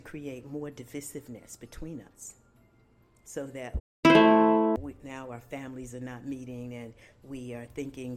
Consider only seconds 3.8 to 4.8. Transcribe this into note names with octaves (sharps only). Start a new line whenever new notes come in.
E4
C5
A3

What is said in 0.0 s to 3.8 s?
create more divisiveness between us so that